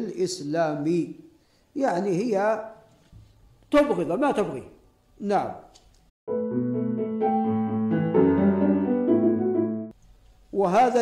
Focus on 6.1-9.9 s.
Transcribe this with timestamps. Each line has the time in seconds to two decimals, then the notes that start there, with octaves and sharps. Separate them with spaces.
6.28 A3 B4
6.51 B2
6.74 A3
6.98 A3
7.21 A3 G5
7.44 A2
7.67 A2
7.91 E3
8.14 F#2 A4
8.37 G3
8.61 G3 D4
8.85 B3
9.08 A2 E4
9.23 E4
9.31 A2
9.39 F#4
9.54 A2 E4